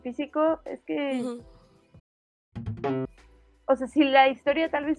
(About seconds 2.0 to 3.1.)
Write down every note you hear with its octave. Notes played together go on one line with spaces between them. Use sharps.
A#2
A2
A#2
C#3
C3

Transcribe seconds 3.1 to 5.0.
o sea, si la historia tal vez